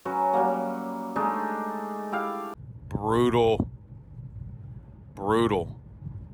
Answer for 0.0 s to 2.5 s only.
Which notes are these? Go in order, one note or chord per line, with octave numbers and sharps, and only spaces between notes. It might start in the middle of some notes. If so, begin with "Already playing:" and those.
F#3 C#4 F#4 B4
F#3 G3 A#3
G#3 A3 D4 D#4
E4 G4 F5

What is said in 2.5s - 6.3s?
brutal brutal.